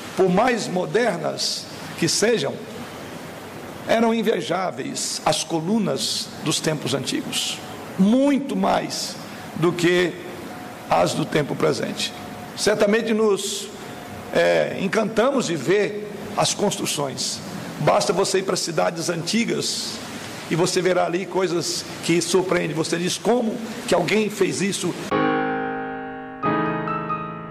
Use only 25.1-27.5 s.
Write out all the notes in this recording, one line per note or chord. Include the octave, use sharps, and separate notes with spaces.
D#3 G#3 C4 C#6
C#3 E3 A3 D#4 D#6
D#6
E6
D#6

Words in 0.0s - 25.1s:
por mais modernas que sejam, eram invejáveis as colunas dos tempos antigos, muito mais do que as do tempo presente. Certamente nos é, encantamos de ver as construções. Basta você ir para cidades antigas e você verá ali coisas que surpreendem. Você diz como que alguém fez isso